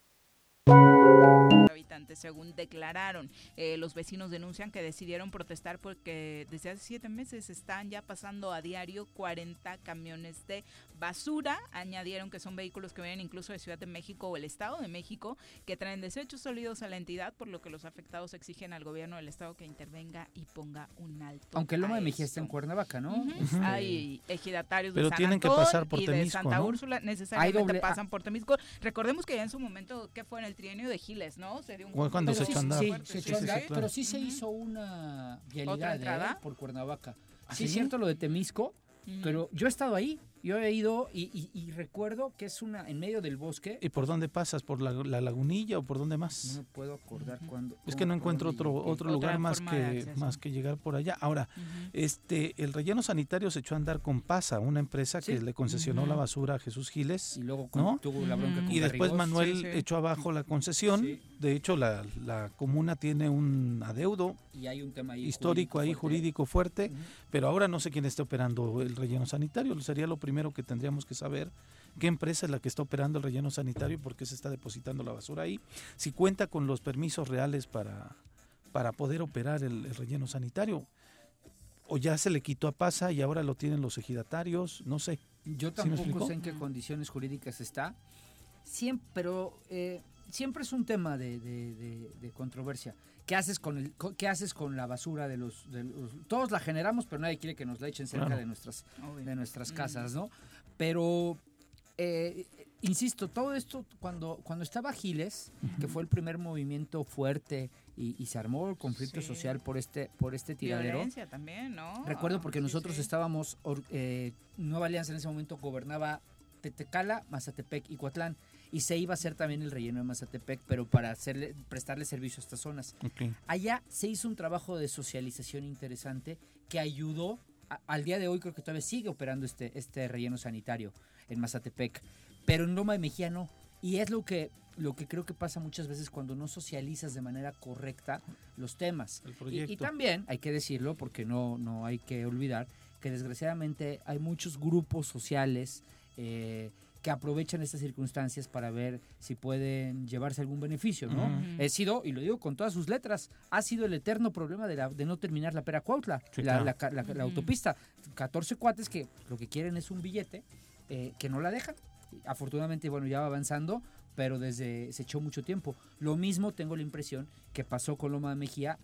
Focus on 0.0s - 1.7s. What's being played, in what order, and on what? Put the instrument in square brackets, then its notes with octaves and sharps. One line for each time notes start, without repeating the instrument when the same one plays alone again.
[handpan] C#3 B4 F#5
[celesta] G4 C5
C#5 F5 G#5
[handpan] G#3 [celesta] D#4 F5 F7